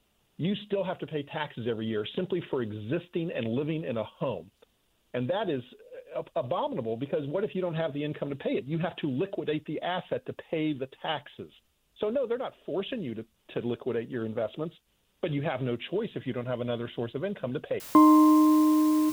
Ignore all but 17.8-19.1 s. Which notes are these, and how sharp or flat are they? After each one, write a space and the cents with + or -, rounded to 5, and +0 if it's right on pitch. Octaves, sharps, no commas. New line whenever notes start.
D#4 -20 C6 +0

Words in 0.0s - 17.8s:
you still have to pay taxes every year simply for existing and living in a home. And that is uh, abominable because what if you don't have the income to pay it? You have to liquidate the asset to pay the taxes. So, no, they're not forcing you to, to liquidate your investments, but you have no choice if you don't have another source of income to pay